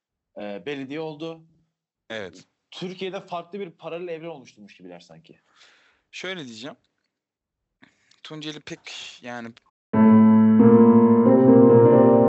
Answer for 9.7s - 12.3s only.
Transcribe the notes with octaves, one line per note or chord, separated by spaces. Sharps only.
A2 A3
A#2 A#3
C3 C4
A#2 A#3
A#2 A#3
D4
C3 C4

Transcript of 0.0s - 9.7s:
e, belediye oldu. Evet. Türkiye'de farklı bir paralel evren oluşturmuş gibiler sanki. Şöyle diyeceğim. Tunceli pek yani